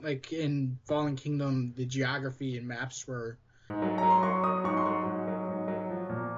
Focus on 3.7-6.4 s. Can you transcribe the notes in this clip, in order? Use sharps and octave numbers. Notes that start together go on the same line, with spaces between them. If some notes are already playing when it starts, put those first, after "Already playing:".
Already playing: G#2
F#3
F#3 A#5
C6
F#3 C#6
F#3 D#6
G#2 C#6
C6
F#3 C#6
G#2
F#3
G#2
F#3
F3
A#2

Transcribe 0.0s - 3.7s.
like in Fallen Kingdom, the geography and maps were